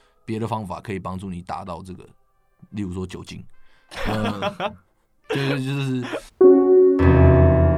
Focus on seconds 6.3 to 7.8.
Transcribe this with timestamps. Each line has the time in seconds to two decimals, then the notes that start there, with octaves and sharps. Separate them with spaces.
6.41 C#4 F#4
6.99 F1 E2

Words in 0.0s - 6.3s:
别的方法可以帮助你达到这个，例如说酒精，呃，对对，就是